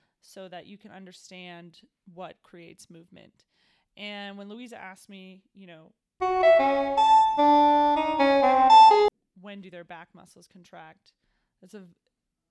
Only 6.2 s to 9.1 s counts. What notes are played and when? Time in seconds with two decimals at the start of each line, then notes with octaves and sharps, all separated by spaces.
6.21 F#4
6.43 E5
6.59 C#4
6.98 A5
7.38 D4
7.96 D#4
8.20 C#4
8.43 C4
8.70 A5
8.91 G#4